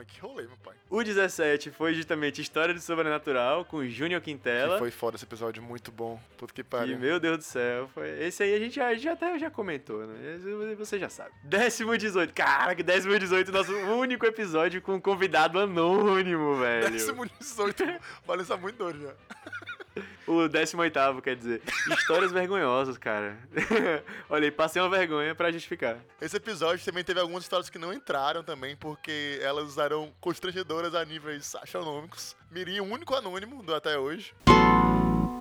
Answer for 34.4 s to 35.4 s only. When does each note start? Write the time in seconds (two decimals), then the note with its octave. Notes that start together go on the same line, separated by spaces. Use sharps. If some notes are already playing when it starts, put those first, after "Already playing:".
34.47 A1 F#3 B3 F#4 A4 C6